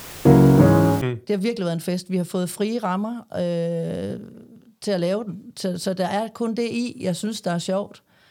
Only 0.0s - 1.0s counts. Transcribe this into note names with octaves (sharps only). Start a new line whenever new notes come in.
C#2 C#3 F#3 A#3 E4
G#2 E3 G#3 C#4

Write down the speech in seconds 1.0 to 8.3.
Det har virkelig været en fest. Vi har fået frie rammer øh, til at lave den. Så, så der er kun det i, jeg synes, der er sjovt.